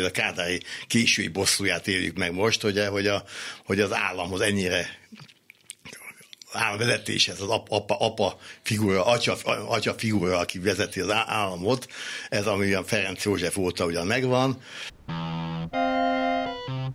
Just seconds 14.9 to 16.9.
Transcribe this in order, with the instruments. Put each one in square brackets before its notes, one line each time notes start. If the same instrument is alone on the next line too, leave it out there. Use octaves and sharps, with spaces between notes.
[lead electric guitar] E2
[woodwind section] C4 F5 [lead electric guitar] D#5
[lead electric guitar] B4
C3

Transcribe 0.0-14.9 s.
a kádári késői bosszúját éljük meg most, hogy, hogy, a, hogy az államhoz ennyire államvezetéshez, az apa, apa, apa figura, atya, atya figura, aki vezeti az államot, ez ami a Ferenc József óta ugyan megvan,